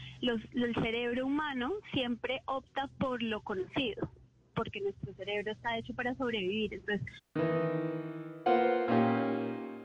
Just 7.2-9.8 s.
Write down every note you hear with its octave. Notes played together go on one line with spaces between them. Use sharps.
D#3 E3
A#3 B3 F4 C5 F#5
A#2 A#3 C#4 D#4 G4